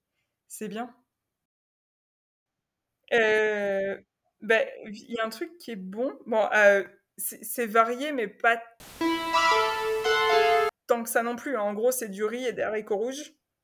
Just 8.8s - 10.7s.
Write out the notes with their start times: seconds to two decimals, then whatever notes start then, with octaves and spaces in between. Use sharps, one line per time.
9.01 E4
9.33 E5 B5 D6 E6 F6
9.51 A4
10.04 A4 F#5 C6
10.29 G#4 A4 F5